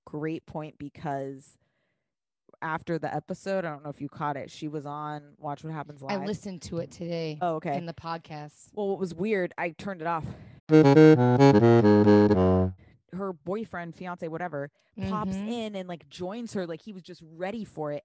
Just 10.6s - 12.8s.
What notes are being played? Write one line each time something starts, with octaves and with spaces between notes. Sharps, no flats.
D#3
C#3
D#3
B2
C#3
G#2
A#2
G#2
G#2
G#2
F#2